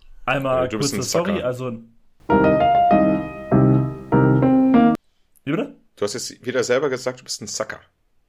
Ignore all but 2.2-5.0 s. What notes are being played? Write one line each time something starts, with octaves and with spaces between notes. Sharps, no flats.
C2 C3 D#3 A#4
D#5
F5
F5
C2 C3 D#3 D#5
C2 C3 D#3
C2 C3 D#3 A#4
C4
D#3 A#3